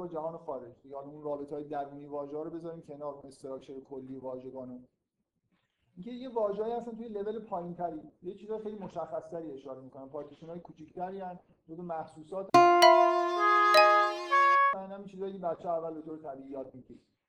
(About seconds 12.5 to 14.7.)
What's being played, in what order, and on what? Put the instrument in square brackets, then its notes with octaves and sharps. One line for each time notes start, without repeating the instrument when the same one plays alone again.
[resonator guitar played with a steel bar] F4
[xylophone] E5 F5 B5
[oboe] G#4
[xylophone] D#5 G#5
[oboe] C#5